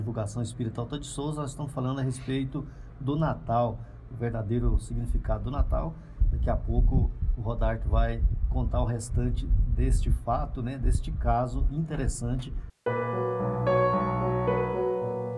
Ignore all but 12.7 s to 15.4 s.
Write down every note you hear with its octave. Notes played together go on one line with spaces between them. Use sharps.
A#2 B4
F#3
B1
F#3 C#5
B1
F#3
F#3 B4
F#3
A#2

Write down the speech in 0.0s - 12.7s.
Divulgação Espírita Alta de Souza, nós estamos falando a respeito do Natal, o verdadeiro significado do Natal. Daqui a pouco o Rodarte vai contar o restante deste fato, né, deste caso interessante